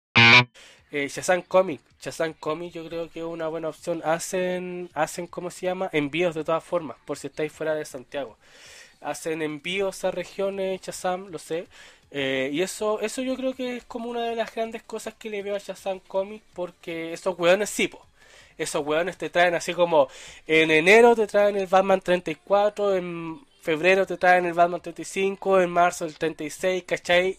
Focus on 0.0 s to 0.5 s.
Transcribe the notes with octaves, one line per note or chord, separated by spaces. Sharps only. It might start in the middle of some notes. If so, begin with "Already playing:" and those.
A#2
B2